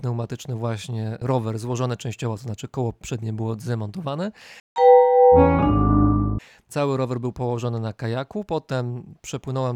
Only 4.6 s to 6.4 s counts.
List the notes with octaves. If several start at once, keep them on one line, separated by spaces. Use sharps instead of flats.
B4 G5 A#5
E2 C#4
G#1 D2 D4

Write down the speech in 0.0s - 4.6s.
pneumatyczny właśnie rower złożony częściowo, to znaczy koło przednie było zdemontowane.